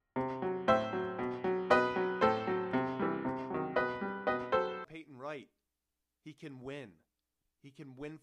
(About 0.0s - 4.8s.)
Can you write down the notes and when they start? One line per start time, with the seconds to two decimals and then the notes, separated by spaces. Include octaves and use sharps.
0.16 C3
0.42 F#3
0.68 A2 C5 E5
0.93 F#3
1.19 B2
1.44 F#3
1.70 B2 B4 D#5
1.96 F#3
2.21 A2 A4 C5
2.47 F#3
2.73 C3
2.99 E3 G3
3.25 C3
3.50 D#3 F#3
3.76 B2 B4 D#5
4.01 G3
4.27 B2 B4 D#5
4.52 F#3 A4 C5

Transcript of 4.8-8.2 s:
Payton right. He can win. He can win